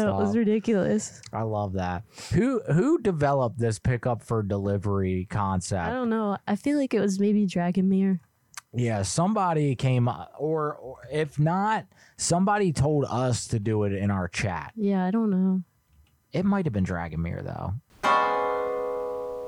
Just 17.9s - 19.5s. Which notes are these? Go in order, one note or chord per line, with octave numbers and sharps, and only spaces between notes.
G#3 B3 C#4 C5 D5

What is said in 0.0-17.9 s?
That off. was ridiculous. I love that. Who who developed this pickup for delivery concept? I don't know. I feel like it was maybe Dragomir. Yeah, somebody came, or, or if not, somebody told us to do it in our chat. Yeah, I don't know. It might have been Dragomir though,